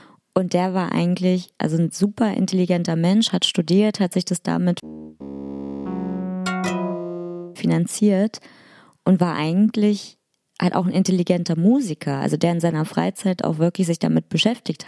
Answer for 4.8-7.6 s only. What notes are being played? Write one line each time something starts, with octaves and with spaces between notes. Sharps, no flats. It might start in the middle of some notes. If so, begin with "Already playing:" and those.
D#2
C#2
F#3
F#4 F5 F#5
F3 B4 D#5 E5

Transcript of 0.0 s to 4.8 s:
Und der war eigentlich, also ein super intelligenter Mensch, hat studiert, hat sich das damit